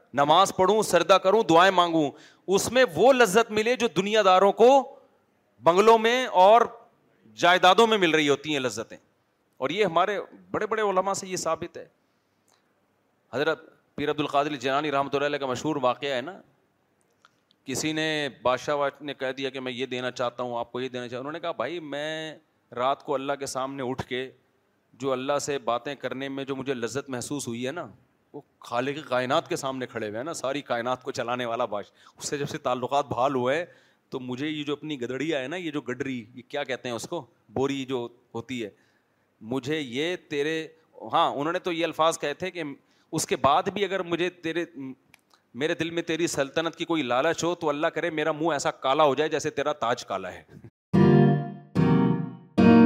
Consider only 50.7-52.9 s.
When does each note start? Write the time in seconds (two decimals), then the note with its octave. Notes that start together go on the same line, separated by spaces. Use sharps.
50.93 D3 G3 A#3 C#4 F4
51.75 C3 D#3 F#3 A#3
52.58 A#2 F#3 A#3 D#4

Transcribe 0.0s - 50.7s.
نماز پڑھوں سردا کروں دعائیں مانگوں اس میں وہ لذت ملے جو دنیا داروں کو بنگلوں میں اور جائیدادوں میں مل رہی ہوتی ہیں لذتیں اور یہ ہمارے بڑے بڑے علماء سے یہ ثابت ہے حضرت پیر عبد القادل جنانی رحمۃ اللہ علیہ کا مشہور واقعہ ہے نا کسی نے بادشاہ نے کہہ دیا کہ میں یہ دینا چاہتا ہوں آپ کو یہ دینا چاہتا ہوں انہوں نے کہا بھائی میں رات کو اللہ کے سامنے اٹھ کے جو اللہ سے باتیں کرنے میں جو مجھے لذت محسوس ہوئی ہے نا وہ خالق کائنات کے سامنے کھڑے ہوئے ہیں نا ساری کائنات کو چلانے والا باش اس سے جب سے تعلقات بحال ہوئے تو مجھے یہ جو اپنی گدڑیا ہے نا یہ جو گڈری یہ کیا کہتے ہیں اس کو بوری جو ہوتی ہے مجھے یہ تیرے ہاں انہوں نے تو یہ الفاظ کہے تھے کہ اس کے بعد بھی اگر مجھے تیرے میرے دل میں تیری سلطنت کی کوئی لالچ ہو تو اللہ کرے میرا منہ ایسا کالا ہو جائے جیسے تیرا تاج کالا ہے